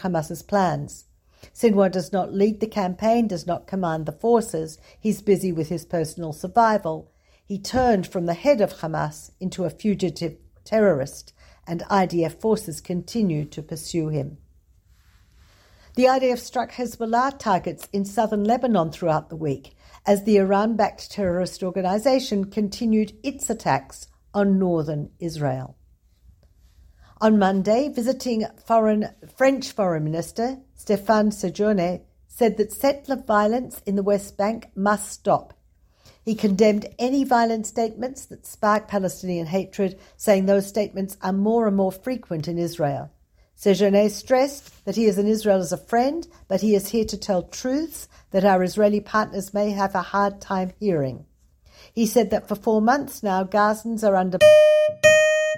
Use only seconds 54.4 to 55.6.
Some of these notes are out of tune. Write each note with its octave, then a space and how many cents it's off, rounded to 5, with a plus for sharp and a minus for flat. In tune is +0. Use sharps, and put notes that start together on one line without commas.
D#5 -35
D#5 -10